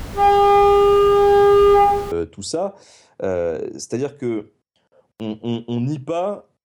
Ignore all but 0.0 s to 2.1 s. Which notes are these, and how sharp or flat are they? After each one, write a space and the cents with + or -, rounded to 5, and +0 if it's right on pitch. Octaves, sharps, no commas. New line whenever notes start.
G#4 -45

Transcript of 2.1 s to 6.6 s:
tout ça, c'est-à-dire que on nie pas